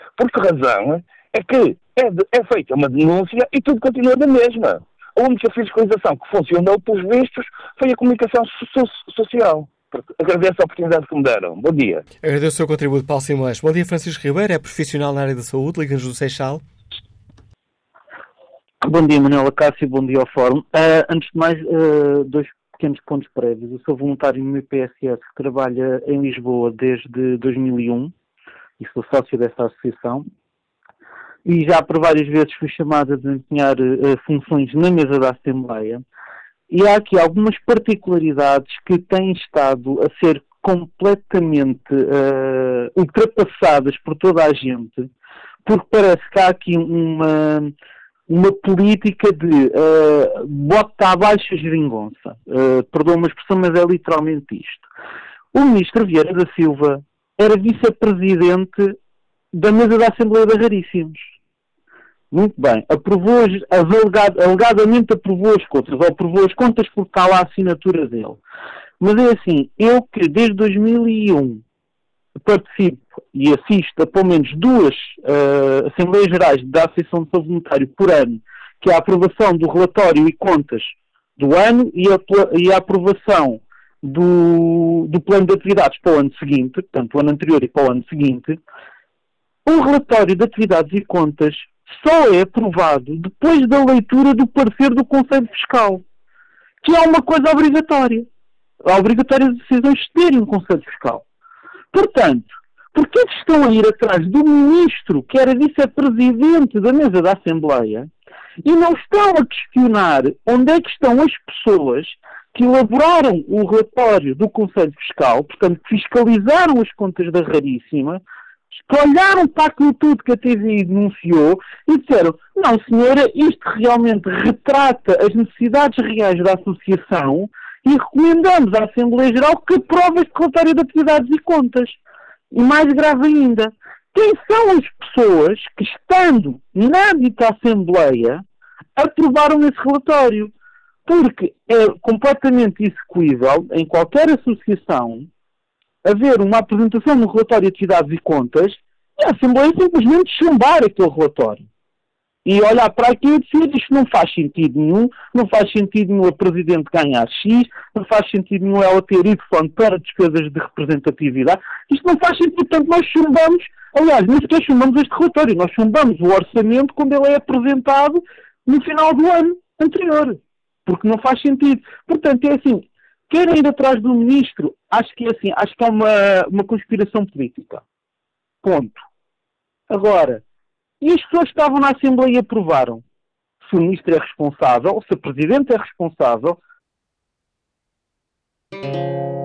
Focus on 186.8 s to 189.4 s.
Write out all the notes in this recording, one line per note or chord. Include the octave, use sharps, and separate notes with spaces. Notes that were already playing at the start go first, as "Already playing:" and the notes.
G3
C#3
F3